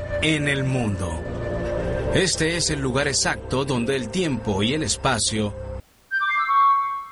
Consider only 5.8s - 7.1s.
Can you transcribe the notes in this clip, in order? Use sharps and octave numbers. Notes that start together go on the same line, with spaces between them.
G6
D6
C7
E6
C#6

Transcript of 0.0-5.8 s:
en el mundo. Este es el lugar exacto donde el tiempo y el espacio